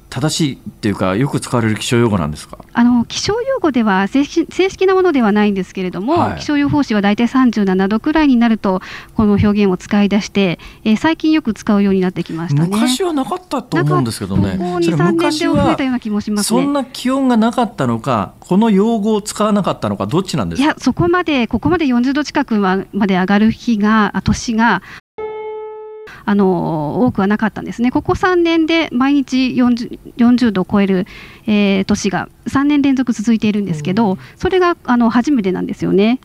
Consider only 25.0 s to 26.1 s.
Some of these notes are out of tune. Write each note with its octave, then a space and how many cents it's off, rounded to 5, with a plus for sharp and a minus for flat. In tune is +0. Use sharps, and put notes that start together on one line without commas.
A4 -35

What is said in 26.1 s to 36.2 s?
あの多くはなかったんですね。ここ3年で毎日 40, 40度を超える、えー、年が3年連続続いているんですけど、うん、それがあの初めてなんですよね。